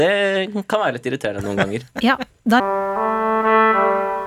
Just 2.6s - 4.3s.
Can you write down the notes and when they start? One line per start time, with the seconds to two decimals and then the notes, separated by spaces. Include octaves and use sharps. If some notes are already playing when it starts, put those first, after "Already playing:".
Already playing: G3
2.97 A3
3.43 A3
3.74 G3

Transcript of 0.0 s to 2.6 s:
det kan være litt irriterende noen ganger. Ja, da